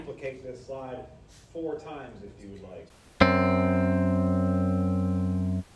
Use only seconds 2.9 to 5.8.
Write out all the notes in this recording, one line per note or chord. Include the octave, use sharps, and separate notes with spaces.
F#2 C4